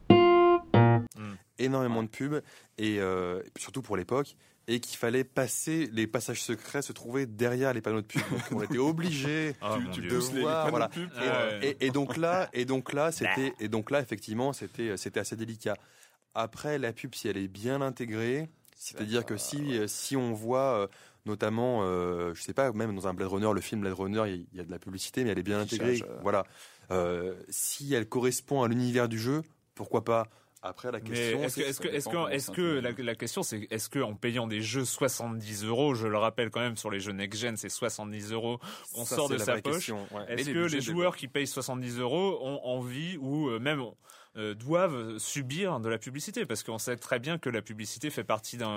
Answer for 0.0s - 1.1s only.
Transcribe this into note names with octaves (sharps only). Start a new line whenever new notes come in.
F4
A#2